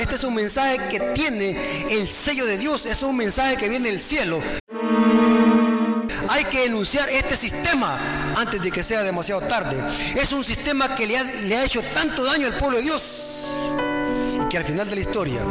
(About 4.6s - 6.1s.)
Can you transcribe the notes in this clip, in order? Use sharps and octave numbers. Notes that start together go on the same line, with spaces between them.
A3 A#3 D#4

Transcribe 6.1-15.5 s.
Hay que denunciar este sistema antes de que sea demasiado tarde. Es un sistema que le ha, le ha hecho tanto daño al pueblo de Dios. Que al final de la historia